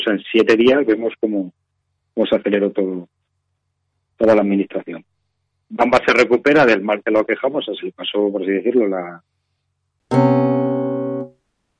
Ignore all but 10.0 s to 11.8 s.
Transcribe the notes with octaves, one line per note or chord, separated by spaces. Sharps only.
C3 B3 C#4